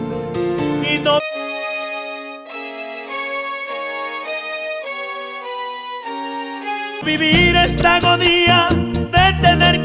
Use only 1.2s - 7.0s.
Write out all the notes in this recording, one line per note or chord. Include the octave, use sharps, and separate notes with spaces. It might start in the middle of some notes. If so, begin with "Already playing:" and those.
Already playing: D#5 D#6
C#4 G#4
A#3 C#4 G#4 E5 E6
C#5 C#6
A#3 D#4 G#4 C#5 C#6
D#5 D#6
B3 G4 C#5 C#6
B4 B5
C#4 G4 A#4 A#5
G#4 G#5